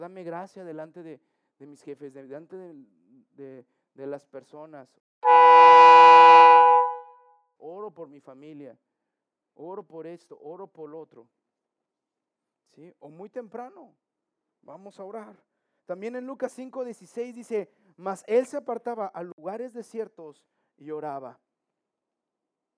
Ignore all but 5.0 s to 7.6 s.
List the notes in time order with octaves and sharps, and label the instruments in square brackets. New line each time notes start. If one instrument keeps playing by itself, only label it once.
[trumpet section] B4 G#5